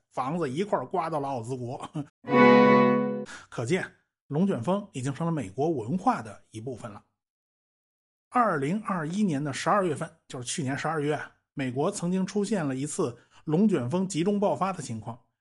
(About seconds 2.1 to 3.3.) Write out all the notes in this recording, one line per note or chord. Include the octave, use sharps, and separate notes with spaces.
C#3 G#3 B3 F#4 B4